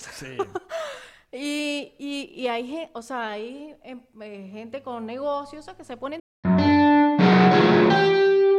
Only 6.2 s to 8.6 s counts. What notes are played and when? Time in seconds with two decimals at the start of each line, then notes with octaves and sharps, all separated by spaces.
6.45 F#2
6.58 D4
7.19 F#3 D#4 G#4 A#4 D#5 F#5
7.51 E3 F#3 A3 F4 G#4 C#5
7.90 G4 G5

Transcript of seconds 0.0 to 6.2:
Sí. Y, y, y hay, o sea, hay em, eh, gente con negocios que se ponen